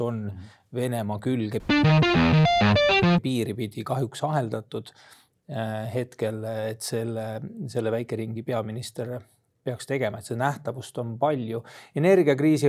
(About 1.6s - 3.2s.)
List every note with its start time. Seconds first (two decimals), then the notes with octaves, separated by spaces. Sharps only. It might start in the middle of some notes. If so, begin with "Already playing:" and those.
1.70 D4
1.84 D#3
2.03 F4
2.15 E2
2.33 D#3
2.45 F5
2.61 G#2
2.76 D5
2.89 G4
3.03 F3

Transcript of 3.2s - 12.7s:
piiri pidi kahjuks aheldatud äh, hetkel, et selle, selle väikeringi peaminister peaks tegema, et seda nähtavust on palju. energiakriisi